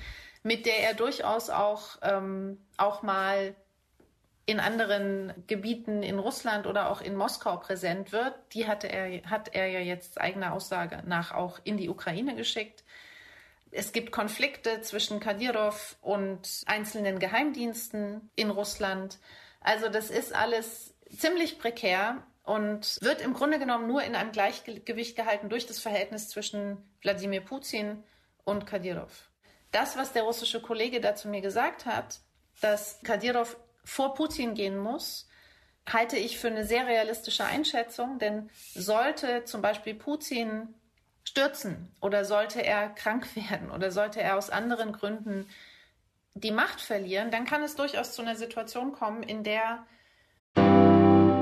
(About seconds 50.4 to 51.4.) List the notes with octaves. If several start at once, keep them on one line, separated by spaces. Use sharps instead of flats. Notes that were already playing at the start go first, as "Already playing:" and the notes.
G2 E3 G3 C4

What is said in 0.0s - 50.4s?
mit der er durchaus auch, ähm, auch mal in anderen Gebieten in Russland oder auch in Moskau präsent wird, die hatte er, hat er ja jetzt eigener Aussage nach auch in die Ukraine geschickt. Es gibt Konflikte zwischen Kadyrov und einzelnen Geheimdiensten in Russland. Also das ist alles ziemlich prekär und wird im Grunde genommen nur in einem Gleichgewicht gehalten durch das Verhältnis zwischen Wladimir Putin und Kadyrov. Das, was der russische Kollege da zu mir gesagt hat, dass Kadyrov vor Putin gehen muss, halte ich für eine sehr realistische Einschätzung, denn sollte zum Beispiel Putin stürzen oder sollte er krank werden oder sollte er aus anderen Gründen die Macht verlieren, dann kann es durchaus zu einer Situation kommen, in der